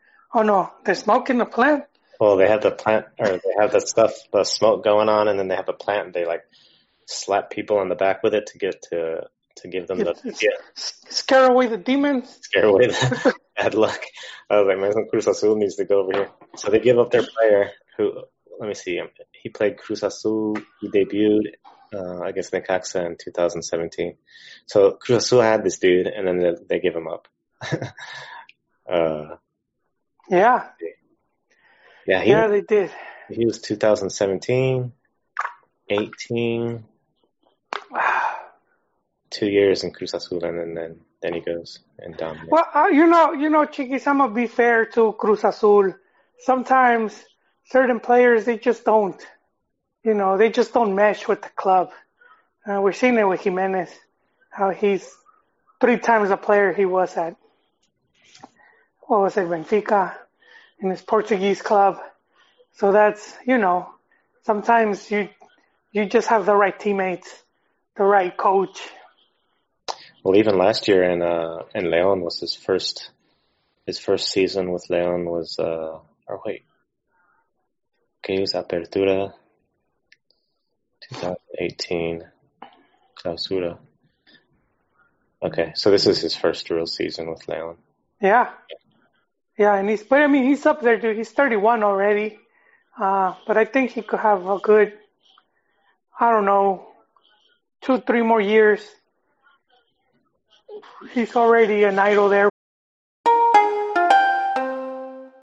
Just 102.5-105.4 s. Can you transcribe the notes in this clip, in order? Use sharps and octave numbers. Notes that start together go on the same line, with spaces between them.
A#4
G#4
F4
G5
C4